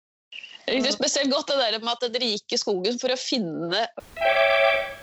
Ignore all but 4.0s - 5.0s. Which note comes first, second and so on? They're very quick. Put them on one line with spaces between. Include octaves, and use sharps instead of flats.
E5 G5 C#5 D6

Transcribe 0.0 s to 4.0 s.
Jeg likte spesielt godt det der med at dere gikk i skogen for å finne